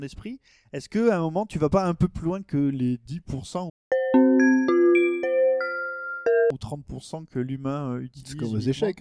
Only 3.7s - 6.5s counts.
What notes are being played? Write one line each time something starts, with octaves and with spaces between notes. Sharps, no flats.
C5
C4
G#6
F4
D7
C5
F6
A#4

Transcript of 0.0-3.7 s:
esprit, est-ce que à un moment tu vas pas un peu plus loin que les 10%